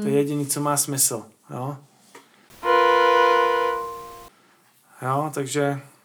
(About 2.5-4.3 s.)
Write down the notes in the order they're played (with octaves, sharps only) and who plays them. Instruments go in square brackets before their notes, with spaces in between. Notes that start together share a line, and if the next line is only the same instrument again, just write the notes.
[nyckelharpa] F4 A#4 [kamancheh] B4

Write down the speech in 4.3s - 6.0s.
jo takže,